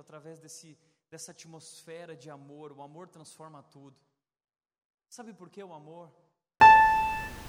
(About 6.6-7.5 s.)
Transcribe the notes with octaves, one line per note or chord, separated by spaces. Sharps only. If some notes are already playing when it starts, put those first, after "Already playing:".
A5